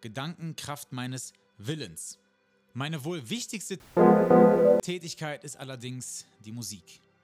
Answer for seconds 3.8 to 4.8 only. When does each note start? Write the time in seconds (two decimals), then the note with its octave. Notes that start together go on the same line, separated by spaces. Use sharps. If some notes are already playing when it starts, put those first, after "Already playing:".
3.97 F3 G#3 B3 A#4
4.30 F3 G#3 B3 B4
4.58 B4
4.65 D5